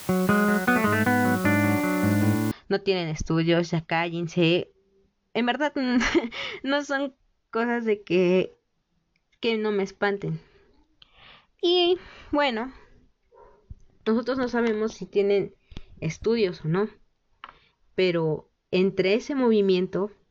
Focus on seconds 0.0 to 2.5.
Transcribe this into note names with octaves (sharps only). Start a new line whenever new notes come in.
F#3
F#3 G#3
F#3
F#3 B3
A3
G#2 G#3
A3
G#2 B3
F#3
G#2 D4
F#3
F#3
G#2
A2